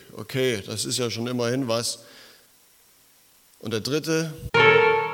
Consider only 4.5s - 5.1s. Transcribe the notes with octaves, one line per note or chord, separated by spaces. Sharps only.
A4 A#4 C#5